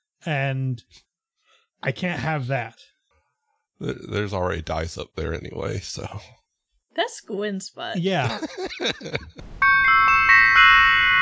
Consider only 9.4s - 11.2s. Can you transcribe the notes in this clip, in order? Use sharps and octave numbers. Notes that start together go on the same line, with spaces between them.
C#6 G6 C#7
E6 C7
C#6 E7
C#6 A#6 B6 C#7 E7
E6 F#6 C7 D#7 F#7